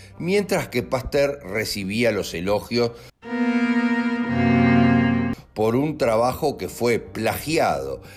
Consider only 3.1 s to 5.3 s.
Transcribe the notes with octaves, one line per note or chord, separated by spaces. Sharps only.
A#3 B3 A#4
F#2 C3 A#3